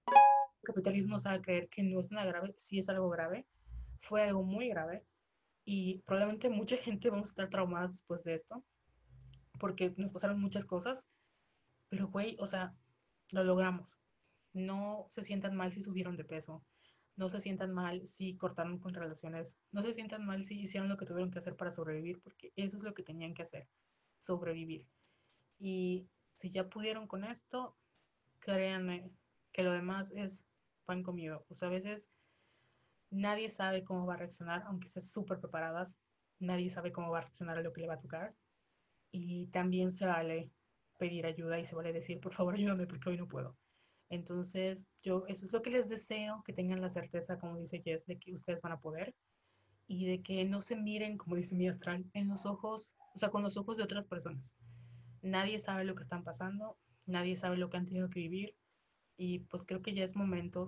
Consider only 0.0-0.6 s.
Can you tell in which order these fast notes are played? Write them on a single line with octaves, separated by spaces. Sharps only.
B5 C#5 G#5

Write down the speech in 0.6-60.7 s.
capitalismo nos haga creer que no es nada grave, sí es algo grave, fue algo muy grave y probablemente mucha gente vamos a estar traumadas después de esto porque nos pasaron muchas cosas, pero güey, o sea, lo logramos. No se sientan mal si subieron de peso, no se sientan mal si cortaron con relaciones, no se sientan mal si hicieron lo que tuvieron que hacer para sobrevivir, porque eso es lo que tenían que hacer, sobrevivir. Y si ya pudieron con esto, créanme que lo demás es pan comido. O sea, a veces Nadie sabe cómo va a reaccionar, aunque estén súper preparadas. Nadie sabe cómo va a reaccionar a lo que le va a tocar. Y también se vale pedir ayuda y se vale decir, por favor, ayúdame porque hoy no puedo. Entonces, yo eso es lo que les deseo, que tengan la certeza, como dice Jess, de que ustedes van a poder y de que no se miren, como dice mi astral, en los ojos, o sea, con los ojos de otras personas. Nadie sabe lo que están pasando, nadie sabe lo que han tenido que vivir, y pues creo que ya es momento